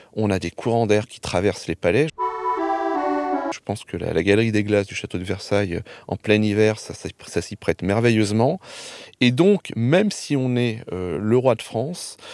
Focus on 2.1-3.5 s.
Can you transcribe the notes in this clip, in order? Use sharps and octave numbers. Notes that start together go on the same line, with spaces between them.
F#4 A4 B5
B5
E4 G4
G5
D4 F#4 F#5
C#4 E4